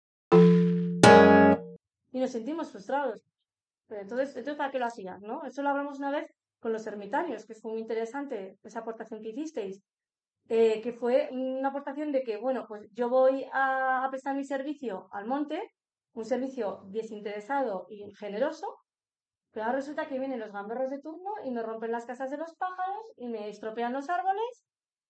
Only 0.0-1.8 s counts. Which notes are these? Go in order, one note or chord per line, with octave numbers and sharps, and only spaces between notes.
F3 F4 A4
F#2 G#3 C#4 A#4 D5 G#5